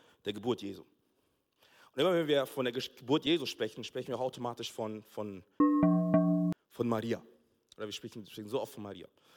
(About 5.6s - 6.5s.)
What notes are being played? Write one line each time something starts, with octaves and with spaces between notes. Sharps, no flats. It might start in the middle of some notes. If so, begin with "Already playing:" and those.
Already playing: D4
F3
F3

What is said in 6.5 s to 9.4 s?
von Maria. Oder wir sprechen, sprechen so oft von Maria.